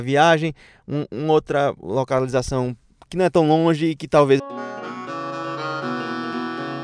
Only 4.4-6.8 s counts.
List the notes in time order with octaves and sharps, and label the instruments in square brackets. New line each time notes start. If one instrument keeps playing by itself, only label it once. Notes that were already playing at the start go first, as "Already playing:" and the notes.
Already playing: [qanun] C#4
B2 B3
[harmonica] G#3
[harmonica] D#3 F#3 [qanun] A#3
[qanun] B2 B3
[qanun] C#3 C#4 [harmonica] E3
[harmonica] E3
[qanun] C#3 C#4
[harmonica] D#3
[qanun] B2 B3 [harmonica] E3
[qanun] A#3
B2 B3
A#3
B2 B3
C#3 C#4